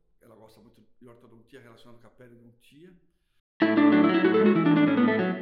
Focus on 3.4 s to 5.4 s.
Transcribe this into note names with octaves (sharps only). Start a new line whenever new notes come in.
A2 E4
A2 D4
F#3 D4
E4
F#3
E4
A2 F#4
A4
G#3
F#4
E3 E4
D4
A2
D4
A2 C#4
B3
A2 A3
F#3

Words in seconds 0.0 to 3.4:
Ela gosta muito de ortodontia relacionada com a periodontia.